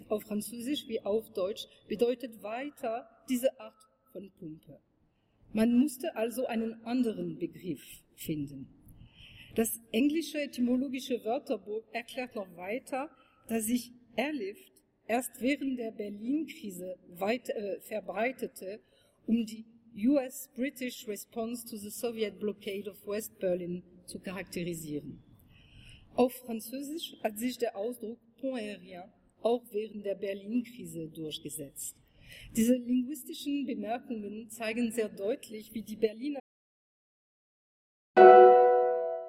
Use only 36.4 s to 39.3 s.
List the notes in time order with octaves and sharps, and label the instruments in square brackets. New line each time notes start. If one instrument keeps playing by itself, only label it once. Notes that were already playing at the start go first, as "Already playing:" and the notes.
[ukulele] F#4 B4 E5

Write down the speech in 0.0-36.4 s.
auf Französisch wie auf Deutsch bedeutet weiter diese Art von Pumpe. Man musste also einen anderen Begriff finden. Das englische etymologische Wörterbuch erklärt noch weiter, dass sich Airlift erst während der Berlin-Krise weit äh, verbreitete, um die US-British Response to the Soviet Blockade of West Berlin zu charakterisieren. Auf Französisch hat sich der Ausdruck Pont aérien auch während der Berlin-Krise durchgesetzt. Diese linguistischen Bemerkungen zeigen sehr deutlich, wie die Berliner